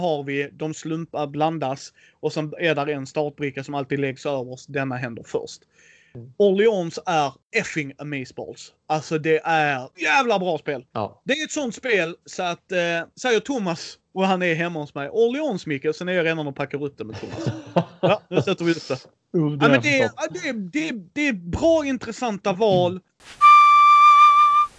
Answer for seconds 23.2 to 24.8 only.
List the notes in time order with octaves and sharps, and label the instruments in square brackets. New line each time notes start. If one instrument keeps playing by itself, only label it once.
[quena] D6